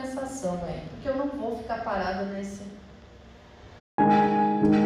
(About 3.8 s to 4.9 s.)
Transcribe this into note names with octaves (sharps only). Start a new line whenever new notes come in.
D#3 G#3 D#4 G#5
D#3 G#3 D#4